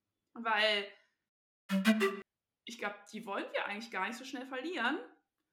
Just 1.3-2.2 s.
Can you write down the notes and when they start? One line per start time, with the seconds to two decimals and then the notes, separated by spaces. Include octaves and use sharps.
1.70 G3
1.85 A3
2.00 G4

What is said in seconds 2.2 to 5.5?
ich glaube, die wollen wir eigentlich gar nicht so schnell verlieren.